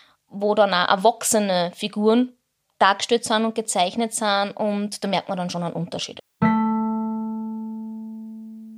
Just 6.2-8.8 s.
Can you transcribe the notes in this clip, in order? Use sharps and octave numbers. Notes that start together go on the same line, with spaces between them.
A3 B6